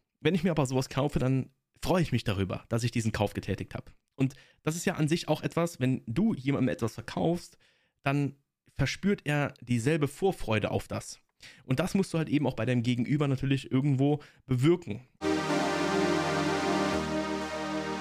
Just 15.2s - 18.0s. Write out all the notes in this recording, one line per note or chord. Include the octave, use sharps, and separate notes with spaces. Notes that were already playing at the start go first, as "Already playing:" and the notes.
Already playing: F2 D#3 G3 D#4 G4
D4 F4
D#2 D#3 G3 D#4
D#4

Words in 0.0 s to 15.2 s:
wenn ich mir aber sowas kaufe, dann freue ich mich darüber, dass ich diesen Kauf getätigt habe. Und das ist ja an sich auch etwas, wenn du jemandem etwas verkaufst, dann verspürt er dieselbe Vorfreude auf das. Und das musst du halt eben auch bei deinem Gegenüber natürlich irgendwo bewirken.